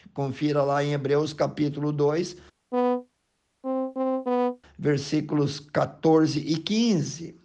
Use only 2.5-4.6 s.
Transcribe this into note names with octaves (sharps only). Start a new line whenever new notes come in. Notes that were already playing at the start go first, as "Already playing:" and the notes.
B3
C4
C4
B3